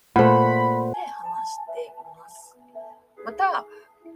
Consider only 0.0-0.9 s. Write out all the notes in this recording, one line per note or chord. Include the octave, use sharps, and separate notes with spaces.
A#2 A3 C5 F#5 B5